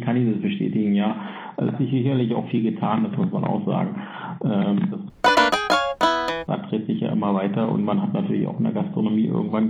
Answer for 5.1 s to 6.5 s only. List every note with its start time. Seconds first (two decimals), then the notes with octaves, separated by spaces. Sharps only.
5.24 D4 B4 F#5
5.37 A3 A#3 D4 B4
5.52 G#4 G5
5.70 C#5 F5 G#5
6.01 B3 E4
6.28 E3